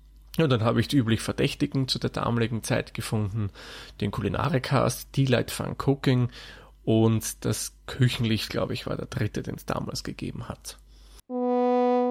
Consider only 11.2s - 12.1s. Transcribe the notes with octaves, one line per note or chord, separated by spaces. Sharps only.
B3